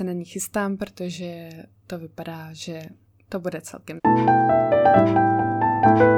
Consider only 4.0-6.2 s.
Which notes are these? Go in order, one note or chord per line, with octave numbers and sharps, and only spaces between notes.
B2 A3 E4 A5
G5
E5
D5
G5
A2 G3 E4 E5
G5
G5
A5
A2 A3 E4 G5
B4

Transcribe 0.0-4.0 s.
na ní chystám, protože to vypadá, že to bude celkem